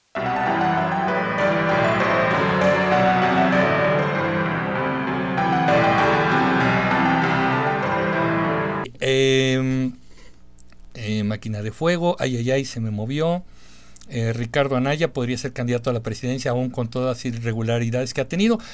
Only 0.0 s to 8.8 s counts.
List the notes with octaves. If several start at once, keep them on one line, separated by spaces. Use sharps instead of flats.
C2 B2 G3 E5
F#5
A5
F#2 E3 G3 G5
F#5
F#2 F#3 E5
G5
A1 A2 G3 B4
G1 G2 E3 G3 D5
B1 A2 F#3 G5
E5
A1 A2 G3 C5
F#2 D3 F#3
F#2 F#3 D5
C2 B2 F#3 F#5
E2 C3 F#3 F#5
E5
A1 G2 D3 F#3 D5
D2 D3 G3
C5
G1 G2 E3 G3 C5
C2 B2 G3
D2 C3 G3
D2 C3 F#3
D2 C3 E3 G5
F#5
B1 A2 G3 D5
G5
E2 D3 G3 G5
E2 C3 F#3
B1 B2 G3
C2 C3 E3 A5
G5
C2 C3 G3
D2 D3 G3 A5
G5
G1 G2 E3 G3 C5
C5
B1 A2 E3 G3 E4
F#2 D3 G3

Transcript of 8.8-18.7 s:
em, eh, máquina de fuego, ay, ay, ay, se me movió. Eh, Ricardo Anaya podría ser candidato a la presidencia aún con todas las irregularidades que ha tenido.